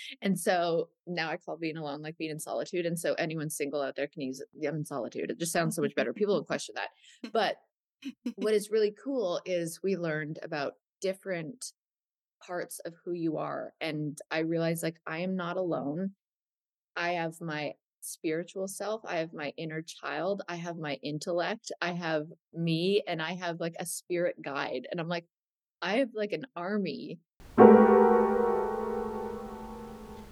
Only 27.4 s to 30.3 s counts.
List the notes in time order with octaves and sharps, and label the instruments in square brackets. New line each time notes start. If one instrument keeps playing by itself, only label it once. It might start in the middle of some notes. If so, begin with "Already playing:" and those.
[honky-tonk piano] G#3 A3 F#4 G4 A#4 B4